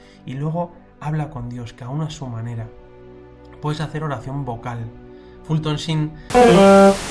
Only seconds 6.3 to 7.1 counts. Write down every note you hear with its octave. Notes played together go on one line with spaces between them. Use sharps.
B3
A#3
F3
G3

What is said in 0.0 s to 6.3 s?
Y luego habla con Dios, cada uno a su manera. Puedes hacer oración vocal. Fulton Sheen